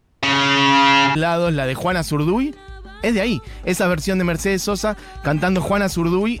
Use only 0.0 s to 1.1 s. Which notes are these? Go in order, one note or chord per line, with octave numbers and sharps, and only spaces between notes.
C#3